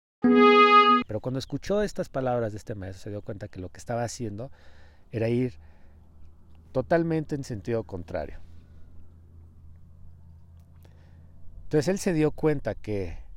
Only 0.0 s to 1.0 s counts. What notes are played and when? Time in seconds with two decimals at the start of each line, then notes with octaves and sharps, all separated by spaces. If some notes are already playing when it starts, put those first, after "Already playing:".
0.24 B3 G#4